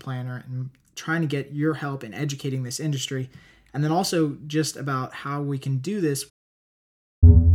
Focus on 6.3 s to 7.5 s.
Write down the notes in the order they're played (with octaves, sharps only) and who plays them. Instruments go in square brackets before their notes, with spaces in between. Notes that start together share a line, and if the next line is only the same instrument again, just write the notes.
[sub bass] E2